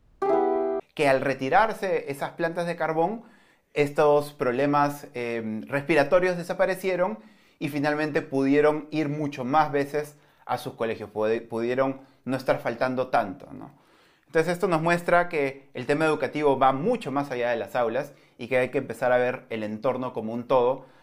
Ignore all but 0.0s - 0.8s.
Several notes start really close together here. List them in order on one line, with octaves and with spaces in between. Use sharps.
G4 G#4 E4 B3